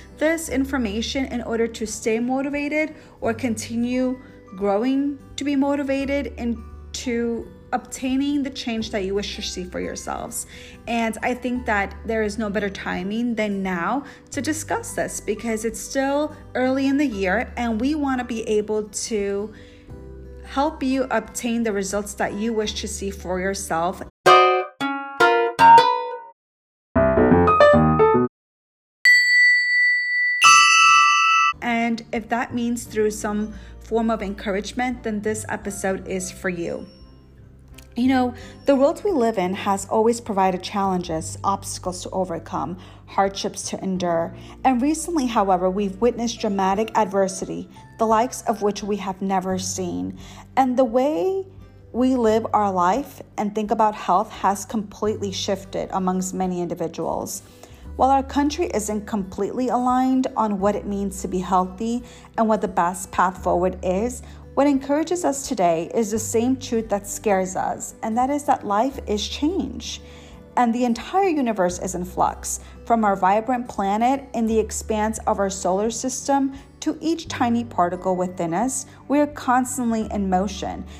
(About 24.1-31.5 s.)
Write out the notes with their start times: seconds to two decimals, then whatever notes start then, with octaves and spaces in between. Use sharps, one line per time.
24.26 F#4 C5 D5 D#5
24.81 C#4
25.20 F4 A#4 B4
25.59 F#2 A#5
25.78 B4
26.96 C2
27.17 B1
27.31 F2
27.47 D#6
27.60 D5
27.73 D#2
27.99 A4
28.14 B2
29.05 B6
30.42 D6 E6 E7 F7